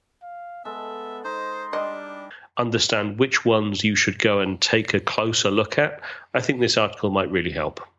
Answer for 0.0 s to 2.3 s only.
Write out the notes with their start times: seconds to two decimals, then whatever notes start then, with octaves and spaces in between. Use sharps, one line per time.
0.23 F5
0.65 G#3 B3 A4 E5
1.25 D#4 C5 C6
1.73 G3 D4 D#5